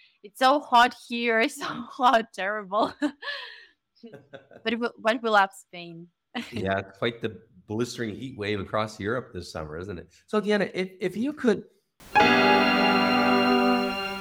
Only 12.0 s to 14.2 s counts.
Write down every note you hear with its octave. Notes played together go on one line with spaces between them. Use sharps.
A#1 G3 B3 G#5 F6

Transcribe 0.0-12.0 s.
It's so hot here. It's so hot, terrible. but it will, we love Spain. yeah, quite the blistering heat wave across Europe this summer, isn't it? So, Diana, if, if you could